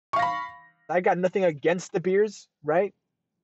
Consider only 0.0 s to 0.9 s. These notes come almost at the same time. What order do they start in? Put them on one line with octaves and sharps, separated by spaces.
C#6 F5 A#6 B5